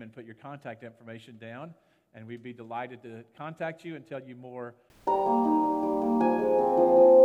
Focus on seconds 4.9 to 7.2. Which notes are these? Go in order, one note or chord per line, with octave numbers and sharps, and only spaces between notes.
G3 A#5
A#3
D#4
G3
G3
A#3
F3 G#5
G#3
C4
F3
F3